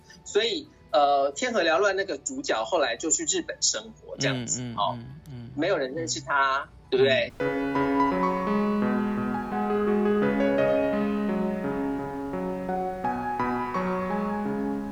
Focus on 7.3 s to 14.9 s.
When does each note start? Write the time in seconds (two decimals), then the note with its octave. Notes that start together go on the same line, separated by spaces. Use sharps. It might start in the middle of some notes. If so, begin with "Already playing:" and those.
7.40 C#3 B4
7.75 C#3 B5
8.00 B5
8.12 F#3
8.23 C#6
8.47 G#3
8.82 B2
9.17 B2
9.34 G#5
9.52 G#3 F#5
9.70 G#4
9.87 G#3 F#4
10.05 G#4
10.22 C#3 B4
10.40 C#5
10.58 C#3 D#5
10.93 G#3
11.29 F#3
11.64 C#3
11.99 C#3
12.33 F#3
12.69 F#3 F#5
13.04 B2 G#5
13.39 B2 B5
13.74 F#3 C#6
14.10 G#3 G#5
14.45 C#3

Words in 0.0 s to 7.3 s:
所以，呃，天河缭乱那个主角后来就去日本生活，这样子，嗯哦，嗯嗯没有人认识他，对不对？